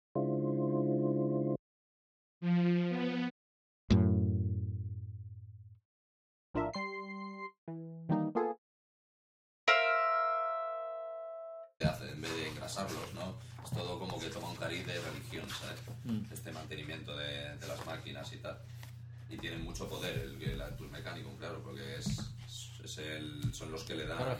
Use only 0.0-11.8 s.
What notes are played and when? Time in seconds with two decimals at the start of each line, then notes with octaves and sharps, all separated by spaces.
0.15 C#3 G#3 D4 E4 F4 C5
2.41 F3
2.89 B3
3.90 F#2 A2
6.54 A#1 A2 D4 F4 A#4 E5
6.73 G3 C6 C7
7.68 E3
8.09 D#3 E3 G3 A#3 D#4
8.35 A#3 B3 F4 G#4 A4
9.68 A#4 C5 E5 F5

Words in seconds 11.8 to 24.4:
de, hacer- en vez de engrasarlos, ¿no? Es todo como que toma un cariz de religión, ¿sabes? Este mantenimiento de, de las máquinas y tal y tienen mucho poder el, el Actus Mechanicum, claro, porque es, es el, son los que le dan Claro, es